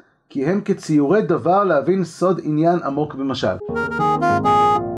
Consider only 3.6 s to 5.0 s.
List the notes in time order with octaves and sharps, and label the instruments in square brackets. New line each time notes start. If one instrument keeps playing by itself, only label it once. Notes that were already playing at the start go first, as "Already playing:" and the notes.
Already playing: [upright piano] G#4
D#2
[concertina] A#4
[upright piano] D#2
[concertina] A#4
[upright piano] D#3 [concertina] G#4
[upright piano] C4
[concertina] F4
[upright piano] G#2
[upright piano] A#1 [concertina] G#4
[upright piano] A#2
F4